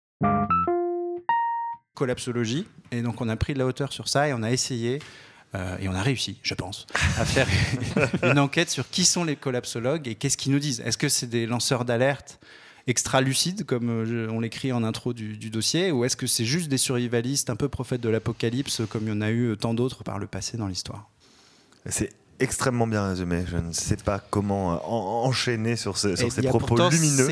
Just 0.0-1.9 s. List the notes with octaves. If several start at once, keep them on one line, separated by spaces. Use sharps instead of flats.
D2 G2 G#3 F5 D6
F2 E6
F4
A#5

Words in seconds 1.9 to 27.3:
collapsologie, et donc on a pris de la hauteur sur ça et on a essayé euh, et on a réussi, je pense, à faire une enquête sur qui sont les collapsologues et qu'est-ce qu'ils nous disent. Est-ce que c'est des lanceurs d'alerte extra lucides, comme euh, on l'écrit en intro du, dossier, ou est-ce que c'est juste des survivalistes un peu prophètes de l'apocalypse, comme il y en a eu tant d'autres par le passé dans l'histoire? Extrêmement bien résumé. Je ne sais pas comment euh, enchaîner sur, ces propos lumineux.